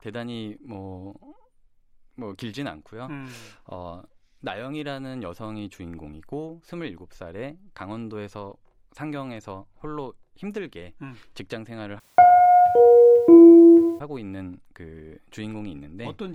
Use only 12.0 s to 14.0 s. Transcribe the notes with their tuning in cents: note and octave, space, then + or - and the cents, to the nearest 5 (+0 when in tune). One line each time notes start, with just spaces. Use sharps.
F5 +45
A#4 +40
E4 +35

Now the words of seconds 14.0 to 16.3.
하고 있는 그 주인공이 있는데 어떤